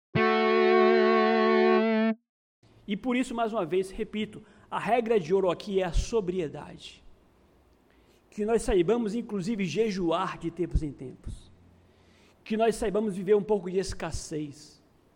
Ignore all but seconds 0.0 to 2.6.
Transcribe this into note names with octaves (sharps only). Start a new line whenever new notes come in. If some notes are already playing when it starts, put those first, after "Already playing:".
A3 F#4